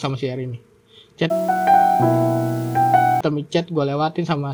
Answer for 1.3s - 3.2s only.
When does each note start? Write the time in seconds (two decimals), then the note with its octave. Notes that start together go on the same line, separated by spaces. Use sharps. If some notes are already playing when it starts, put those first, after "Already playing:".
Already playing: F#3 E4 E5
1.49 F#5
1.67 G5
1.74 F#5
1.99 B2 A#3 E4
2.75 G5
2.94 F#5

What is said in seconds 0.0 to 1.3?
sama si R ini. Chat